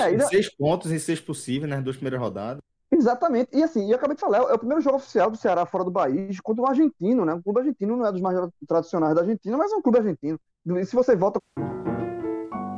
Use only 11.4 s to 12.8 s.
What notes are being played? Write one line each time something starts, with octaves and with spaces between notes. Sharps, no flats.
F#2 A#2 C#3
B1
B1 E2 A#2
F4
E4 A4
G1 F#5 C#6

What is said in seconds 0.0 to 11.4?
é, seis pontos em seis possíveis nas duas primeiras rodadas. Exatamente. E assim, eu acabei de falar, é o primeiro jogo oficial do Ceará fora do país contra um argentino, né? Um clube argentino não é dos mais tradicionais da Argentina, mas é um clube argentino. E se você volta